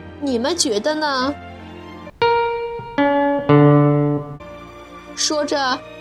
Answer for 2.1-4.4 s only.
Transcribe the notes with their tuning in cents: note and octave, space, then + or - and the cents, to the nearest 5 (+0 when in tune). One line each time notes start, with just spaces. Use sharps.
A#4 +10
C#4 +40
D3 -10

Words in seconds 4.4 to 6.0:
说着，